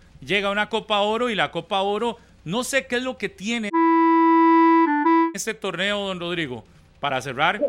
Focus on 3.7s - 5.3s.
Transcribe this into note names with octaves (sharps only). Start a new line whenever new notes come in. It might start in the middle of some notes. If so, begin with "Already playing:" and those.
E4
D4
E4